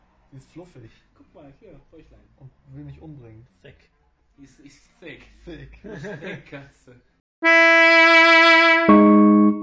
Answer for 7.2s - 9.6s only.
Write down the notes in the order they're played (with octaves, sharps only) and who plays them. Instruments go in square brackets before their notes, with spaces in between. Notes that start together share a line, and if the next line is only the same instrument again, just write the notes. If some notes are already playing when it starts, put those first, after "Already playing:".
[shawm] E4
[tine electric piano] G#3 D#4 C#6